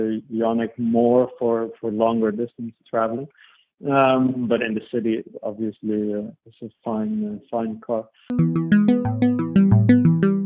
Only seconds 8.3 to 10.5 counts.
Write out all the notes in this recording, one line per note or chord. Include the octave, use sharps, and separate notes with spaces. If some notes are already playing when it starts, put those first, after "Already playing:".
Already playing: B3
E3
E3
G#3
B3
A2
B3
E3
G3
A2
B3
E3
G3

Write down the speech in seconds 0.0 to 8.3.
Ioniq more for, for longer distance traveling. Um, but in the city, obviously, uh, it's a fine, uh, fine car.